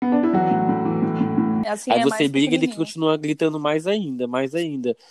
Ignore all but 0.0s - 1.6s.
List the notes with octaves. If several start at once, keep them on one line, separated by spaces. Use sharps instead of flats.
B3
D4
E4
E3 F#3 F#4
A2
A2
E3
A2
A2
A2